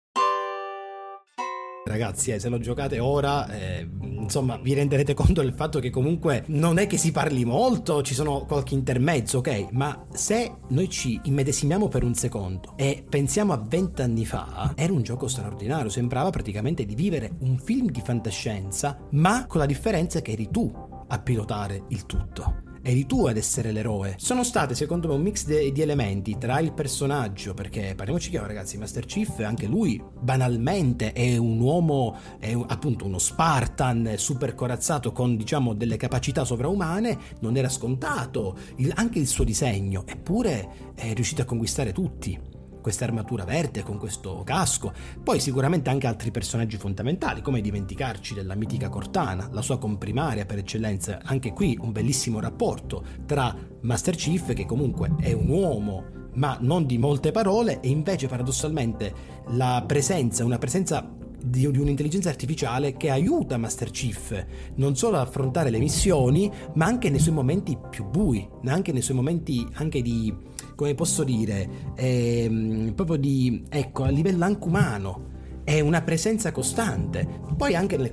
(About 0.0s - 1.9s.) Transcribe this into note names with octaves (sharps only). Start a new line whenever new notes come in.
G4 B4 D5 C6
F#4 C5 B5